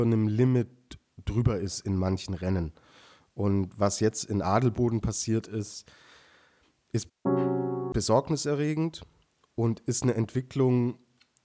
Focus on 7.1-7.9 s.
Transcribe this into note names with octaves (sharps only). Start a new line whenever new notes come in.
C3 F#3 C#4